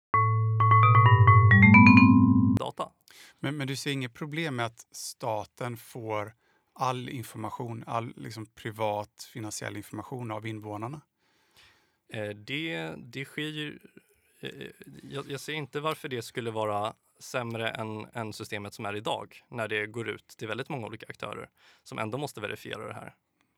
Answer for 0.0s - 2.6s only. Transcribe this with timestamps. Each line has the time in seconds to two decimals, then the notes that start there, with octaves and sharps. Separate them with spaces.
0.14 A2
0.60 A2
0.71 A2
0.83 B2
0.94 A2
1.06 G2
1.28 A2
1.51 G3
1.63 A3
1.74 B3
1.87 C4
1.97 C4